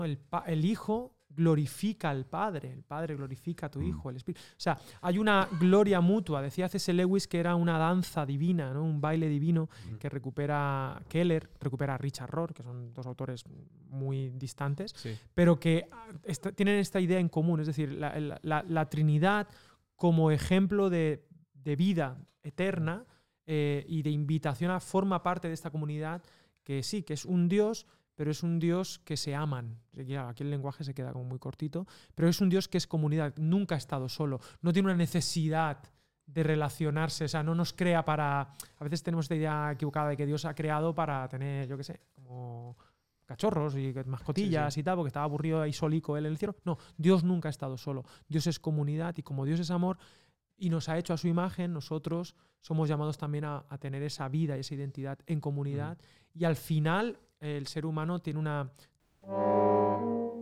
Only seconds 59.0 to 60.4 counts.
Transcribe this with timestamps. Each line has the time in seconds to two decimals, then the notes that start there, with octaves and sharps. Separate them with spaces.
59.25 G#2 G3
59.55 G#4
59.99 A#3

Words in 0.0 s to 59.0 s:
El, Hijo glorifica al Padre, el Padre glorifica a tu Hijo, el Espíritu. O sea, hay una gloria mutua. Decía C.S. Lewis que era una danza divina, ¿no? Un baile divino que recupera Keller, recupera Richard Rohr, que son dos autores muy distantes, Sí. pero que ah, tienen esta idea en común, es decir, la, la- la- la Trinidad como ejemplo de, de vida eterna eh, y de invitación a forma parte de esta comunidad que sí, que es un Dios, pero es un Dios que se aman. Ya, Aquí el lenguaje se queda como muy cortito, pero es un Dios que es comunidad, nunca ha estado solo, no tiene una necesidad de relacionarse, o sea, no nos crea para... A veces tenemos esta idea equivocada de que Dios ha creado para tener, yo qué sé, como cachorros y mascotillas y tal, porque estaba aburrido ahí solico él en el cielo. No, Dios nunca ha estado solo. Dios es comunidad y como Dios es amor y nos ha hecho a su imagen, nosotros somos llamados también a, a tener esa vida y esa identidad en comunidad. Y al final el ser humano tiene una...